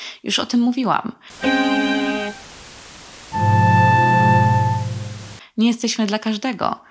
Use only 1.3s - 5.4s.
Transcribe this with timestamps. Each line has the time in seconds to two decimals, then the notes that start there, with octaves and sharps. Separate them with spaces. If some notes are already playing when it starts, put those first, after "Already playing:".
1.44 G#3 C4 C#4 G5
3.34 G#2 B2 F3 A5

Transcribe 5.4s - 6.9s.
Nie jesteśmy dla każdego.